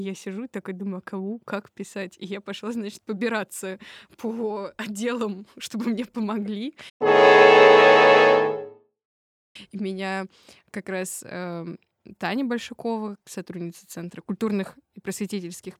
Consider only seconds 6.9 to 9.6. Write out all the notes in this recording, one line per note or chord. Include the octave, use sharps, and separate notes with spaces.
A2 D#3 B3 G#4 A4 C#5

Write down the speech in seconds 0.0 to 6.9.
я сижу и такая думаю, а кому, как писать? И я пошла, значит, побираться по отделам, чтобы мне помогли.